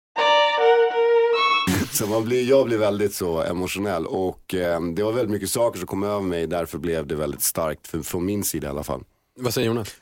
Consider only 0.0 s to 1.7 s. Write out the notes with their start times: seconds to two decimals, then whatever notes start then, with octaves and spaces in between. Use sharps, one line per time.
0.17 D5 A#5
0.60 A#4 F#5
0.91 A#4
1.34 C#6 E6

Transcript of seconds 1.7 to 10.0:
Så man blir, jag blir väldigt så emotionell. Och eh, det var väldigt mycket saker som kom över mig. Därför blev det väldigt starkt, för, från min sida i alla fall. Vad säger Jonas?